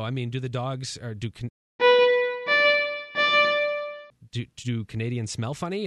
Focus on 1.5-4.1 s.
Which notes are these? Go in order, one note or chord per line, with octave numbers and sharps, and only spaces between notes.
B4
D5
D5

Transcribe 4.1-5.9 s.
do do Canadians smell funny?